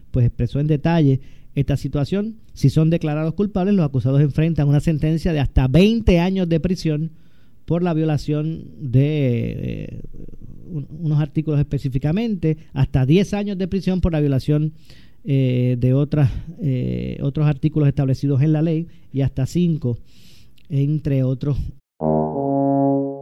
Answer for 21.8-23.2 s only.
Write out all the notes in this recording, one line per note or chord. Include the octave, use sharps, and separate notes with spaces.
D#2
C#3